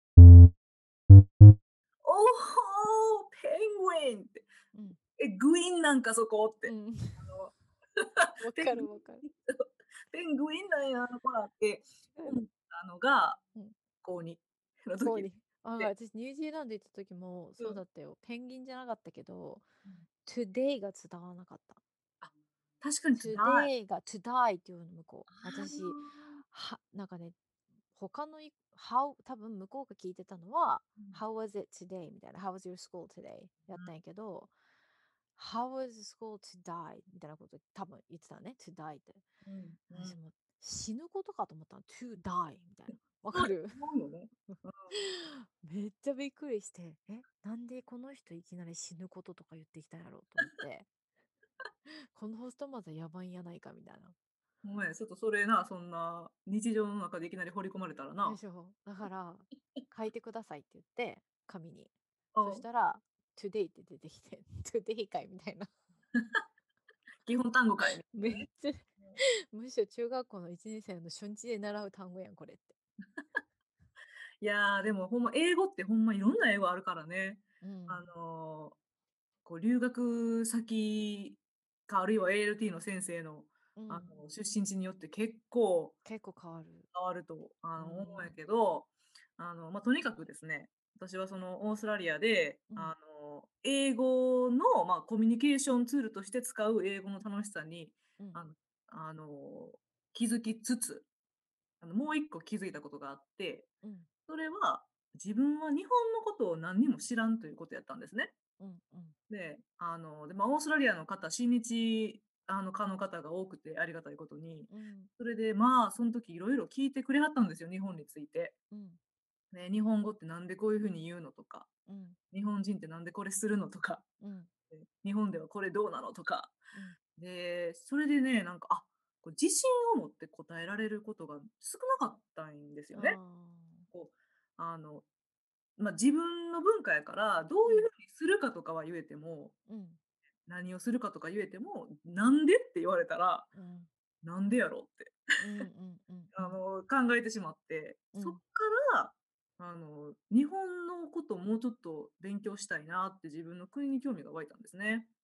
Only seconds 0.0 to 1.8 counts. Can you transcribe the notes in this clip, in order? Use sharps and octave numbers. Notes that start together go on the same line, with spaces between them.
F2
G2
G#2